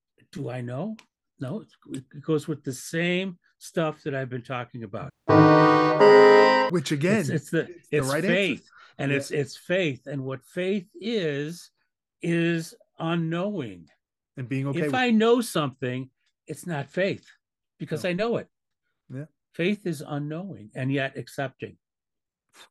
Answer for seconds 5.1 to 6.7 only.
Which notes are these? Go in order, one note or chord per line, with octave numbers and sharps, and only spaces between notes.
D3 D#3 D#4 F#4 G4 B4
G#3 C4 A#5 B5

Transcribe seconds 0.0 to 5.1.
do I know? No, it goes with the same stuff that I've been talking about.